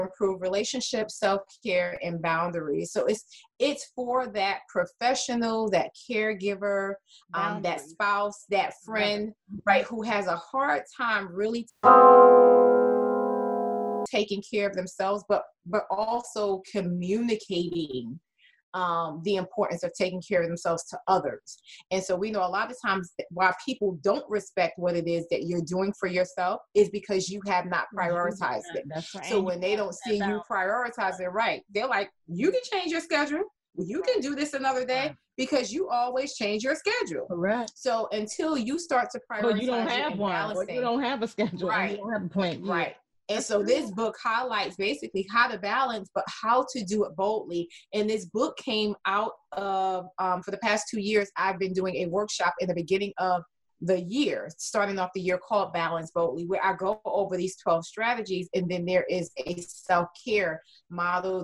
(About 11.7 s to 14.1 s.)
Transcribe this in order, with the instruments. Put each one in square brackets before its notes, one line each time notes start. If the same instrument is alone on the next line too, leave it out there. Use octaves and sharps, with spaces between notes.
[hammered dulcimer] G#3 B3 C4 F4